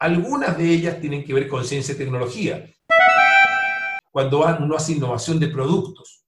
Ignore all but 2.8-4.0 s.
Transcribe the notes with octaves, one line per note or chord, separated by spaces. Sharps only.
E5
F#5
E6
G5